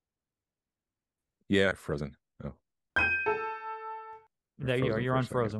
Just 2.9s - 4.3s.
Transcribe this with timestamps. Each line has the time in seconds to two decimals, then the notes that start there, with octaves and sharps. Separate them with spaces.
2.96 G6 D#7
3.26 A4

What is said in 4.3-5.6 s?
there you are. You're on. Frozen.